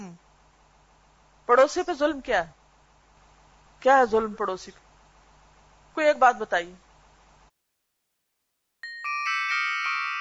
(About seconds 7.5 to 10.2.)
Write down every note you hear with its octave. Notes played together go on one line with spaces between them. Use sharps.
A#6
D6 D7 D#7
E6 G6 B6 C#7 E7
D#6 F6 A#6 C#7 D7 E7
C#6 D#6 F6 D7